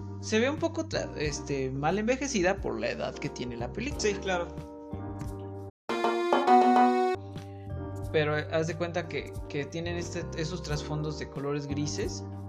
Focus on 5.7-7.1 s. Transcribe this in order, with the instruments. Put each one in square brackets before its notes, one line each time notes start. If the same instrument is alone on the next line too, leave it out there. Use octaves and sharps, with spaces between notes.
[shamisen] A#3 [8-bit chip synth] F4
[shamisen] A#3
C#4
[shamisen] B3 [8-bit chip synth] F#4
[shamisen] B3
B3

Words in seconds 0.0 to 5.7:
Se ve un poco este, mal envejecida por la edad que tiene la película. Sí, claro.